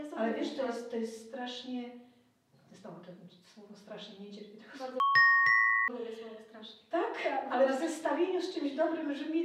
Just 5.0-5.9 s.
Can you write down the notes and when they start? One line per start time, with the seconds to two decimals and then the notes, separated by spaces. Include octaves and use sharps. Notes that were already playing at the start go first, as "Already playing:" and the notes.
Already playing: C#6
5.15 A#6
5.46 B6